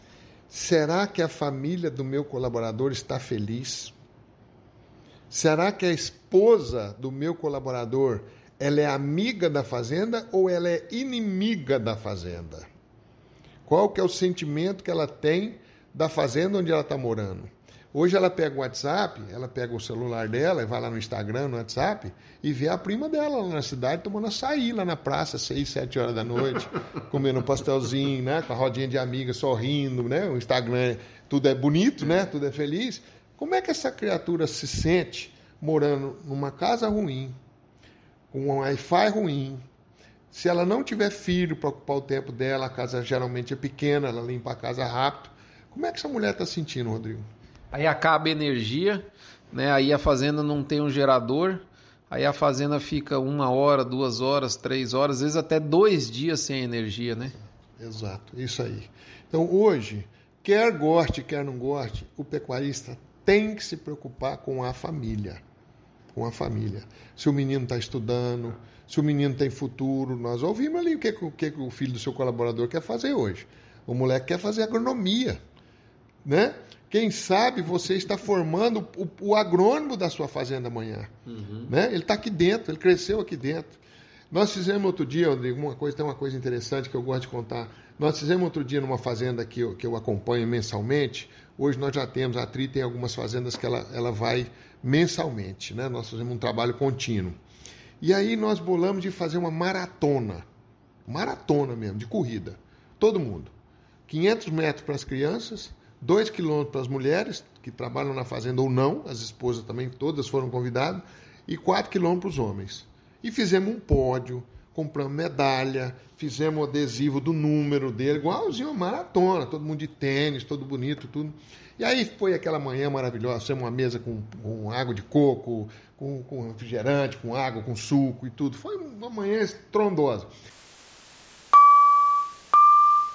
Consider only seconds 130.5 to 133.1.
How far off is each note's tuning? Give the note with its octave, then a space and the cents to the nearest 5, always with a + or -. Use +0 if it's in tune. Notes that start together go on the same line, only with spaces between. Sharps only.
D6 -30
D6 +15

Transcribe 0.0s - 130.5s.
Será que a família do meu colaborador está feliz? Será que a esposa do meu colaborador ela é amiga da fazenda ou ela é inimiga da fazenda? Qual que é o sentimento que ela tem da fazenda onde ela está morando? Hoje ela pega o WhatsApp, ela pega o celular dela e vai lá no Instagram, no WhatsApp, e vê a prima dela lá na cidade tomando açaí lá na praça, 6, 7 horas da noite, comendo um pastelzinho, né? Com a rodinha de amiga, sorrindo, né? O Instagram, tudo é bonito, né? Tudo é feliz. Como é que essa criatura se sente morando numa casa ruim, com um Wi-Fi ruim, se ela não tiver filho para ocupar o tempo dela, a casa geralmente é pequena, ela limpa a casa rápido. Como é que essa mulher está sentindo, Rodrigo? Aí acaba a energia, né? Aí a fazenda não tem um gerador, aí a fazenda fica uma hora, duas horas, três horas, às vezes até dois dias sem energia, né? Exato, isso aí. Então hoje, quer goste, quer não goste, o pecuarista tem que se preocupar com a família. Com a família. Se o menino está estudando, se o menino tem futuro, nós ouvimos ali o que, o que o filho do seu colaborador quer fazer hoje. O moleque quer fazer agronomia, né? Quem sabe você está formando o, o agrônomo da sua fazenda amanhã. Uhum. Né? Ele está aqui dentro, ele cresceu aqui dentro. Nós fizemos outro dia, Rodrigo, uma coisa, tem uma coisa interessante que eu gosto de contar. Nós fizemos outro dia numa fazenda que eu, que eu acompanho mensalmente. Hoje nós já temos, a Tri tem algumas fazendas que ela, ela vai mensalmente, né? Nós fazemos um trabalho contínuo. E aí nós bolamos de fazer uma maratona. Maratona mesmo, de corrida. Todo mundo. 500 metros para as crianças, 2 quilômetros para as mulheres que trabalham na fazenda ou não, as esposas também, todas foram convidadas, e 4 quilômetros para os homens. E fizemos um pódio, compramos medalha, fizemos o adesivo do número dele, igualzinho uma maratona, todo mundo de tênis, todo bonito, tudo. E aí foi aquela manhã maravilhosa, fizemos uma mesa com, com água de coco, com, com refrigerante, com água, com suco e tudo. Foi uma manhã estrondosa.